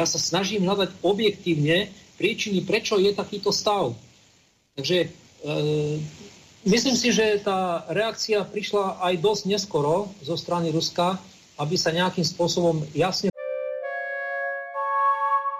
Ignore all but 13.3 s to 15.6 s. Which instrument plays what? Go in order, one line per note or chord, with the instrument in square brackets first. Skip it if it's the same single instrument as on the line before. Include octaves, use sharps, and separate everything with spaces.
[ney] C5 [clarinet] D5
[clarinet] C#5 [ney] F5
[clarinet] C#5 [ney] A5 [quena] C#6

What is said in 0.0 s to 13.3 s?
sa snažím hľadať objektívne príčiny, prečo je takýto stav. Takže e, myslím si, že tá reakcia prišla aj dosť neskoro zo strany Ruska, aby sa nejakým spôsobom jasne